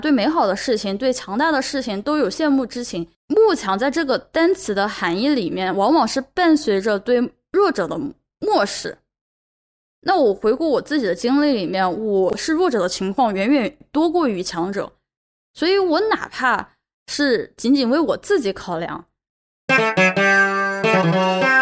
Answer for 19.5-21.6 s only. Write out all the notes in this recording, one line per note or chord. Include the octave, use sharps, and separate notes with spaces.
C4
A3
F#3
G3
A3
F#3
E3
F#3
C4